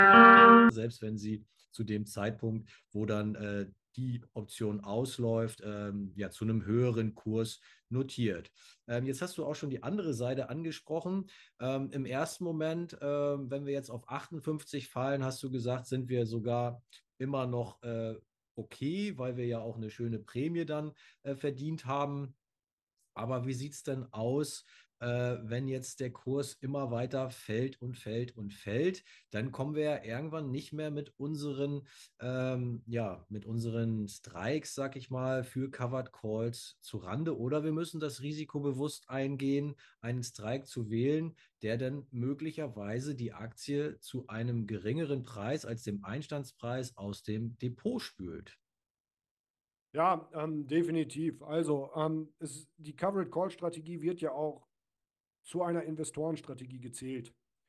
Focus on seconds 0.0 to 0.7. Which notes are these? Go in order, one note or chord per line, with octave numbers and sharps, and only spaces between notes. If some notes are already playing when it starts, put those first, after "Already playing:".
Already playing: G3
A#3
A#3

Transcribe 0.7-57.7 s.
selbst wenn sie zu dem Zeitpunkt, wo dann äh, die Option ausläuft, ähm, ja, zu einem höheren Kurs notiert. Ähm, jetzt hast du auch schon die andere Seite angesprochen. Ähm, Im ersten Moment, ähm, wenn wir jetzt auf 58 fallen, hast du gesagt, sind wir sogar immer noch äh, okay, weil wir ja auch eine schöne Prämie dann äh, verdient haben. Aber wie sieht es denn aus, wenn jetzt der Kurs immer weiter fällt und fällt und fällt, dann kommen wir ja irgendwann nicht mehr mit unseren, ähm, ja, mit unseren Strikes, sag ich mal, für Covered Calls zu Rande. Oder wir müssen das Risiko bewusst eingehen, einen Strike zu wählen, der dann möglicherweise die Aktie zu einem geringeren Preis als dem Einstandspreis aus dem Depot spült. Ja, ähm, definitiv. Also ähm, es, die Covered Call Strategie wird ja auch zu einer Investorenstrategie gezählt.